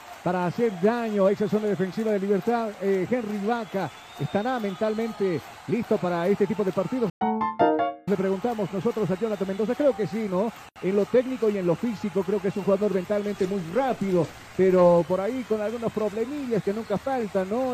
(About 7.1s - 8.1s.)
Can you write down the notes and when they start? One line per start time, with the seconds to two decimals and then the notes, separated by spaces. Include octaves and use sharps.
7.21 A3 F#5 A#5
7.41 A5 C6
7.59 D#4 A#4 F5 A5
7.79 C#5 F5